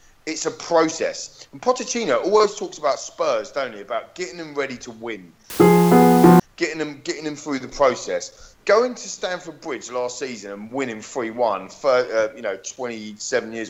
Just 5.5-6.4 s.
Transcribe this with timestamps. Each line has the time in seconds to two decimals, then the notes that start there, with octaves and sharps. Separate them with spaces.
5.60 F3 G#4
5.91 B3 G#4
6.23 F3 F#4